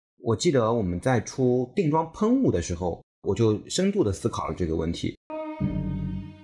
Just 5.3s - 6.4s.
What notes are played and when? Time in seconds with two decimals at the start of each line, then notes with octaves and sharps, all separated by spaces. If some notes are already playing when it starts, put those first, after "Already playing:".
Already playing: D#4
5.60 F#1 F#2 D3 G3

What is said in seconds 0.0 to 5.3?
我记得我们在出定妆喷雾的时候，我就深度的思考了这个问题。